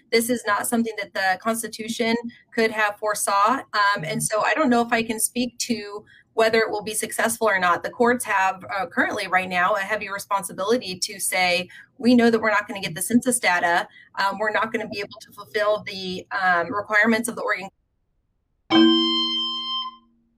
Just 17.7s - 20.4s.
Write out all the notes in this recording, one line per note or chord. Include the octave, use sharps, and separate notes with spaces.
A#3 E4 C6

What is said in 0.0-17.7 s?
This is not something that the Constitution could have foresaw, um, and so I don't know if I can speak to whether it will be successful or not. The courts have uh, currently, right now, a heavy responsibility to say, we know that we're not going to get the census data. Um, we're not going to be able to fulfill the um, requirements of the Oregon